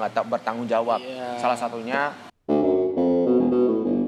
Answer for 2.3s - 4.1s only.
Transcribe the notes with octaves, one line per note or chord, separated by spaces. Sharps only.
D2
F#2
F2
B2
E1
B2
A2
G1